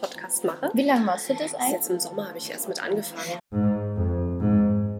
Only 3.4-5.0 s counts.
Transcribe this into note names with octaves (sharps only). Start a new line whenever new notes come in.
G#2
F2
G#2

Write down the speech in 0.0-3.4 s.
Podcast mache. Wie lange machst du das eigentlich? jetzt im Sommer habe ich erst mit angefangen.